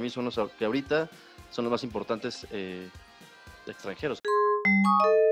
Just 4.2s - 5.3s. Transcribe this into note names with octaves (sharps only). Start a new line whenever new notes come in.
G#4 C6
G3
G#5 C#6 D#6
A4 D#5